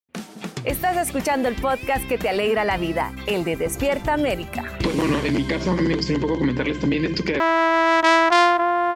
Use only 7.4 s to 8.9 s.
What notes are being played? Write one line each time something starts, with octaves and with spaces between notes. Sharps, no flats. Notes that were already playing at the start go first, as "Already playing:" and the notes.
Already playing: E4
E4
F4
F4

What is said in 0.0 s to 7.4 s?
Estás escuchando el podcast que te alegra la vida, el de Despierta América. Pues bueno, en mi caso a mí me gustaría un poco comentarles también esto que